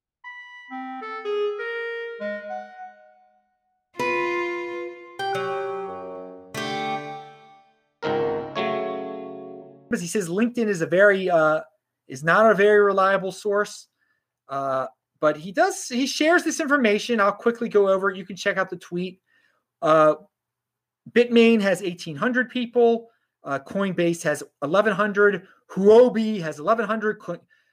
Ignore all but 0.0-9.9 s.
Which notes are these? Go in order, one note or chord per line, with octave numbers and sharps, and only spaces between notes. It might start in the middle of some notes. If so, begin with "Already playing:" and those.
B5
C4
A4
G#4
A#4
G#3
F#5
F4 B4
G4 G5
F#3
F#2
D3 A3 G4
G#1 C#2 D#3 C4 A#4
C#3 F#3 A3 C#5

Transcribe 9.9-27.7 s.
but he says LinkedIn is a very uh, is not a very reliable source. Uh, but he does he shares this information. I'll quickly go over. You can check out the tweet. Uh, Bitmain has 1,800 people. Uh, Coinbase has 1,100. Huobi has 1,100. Co-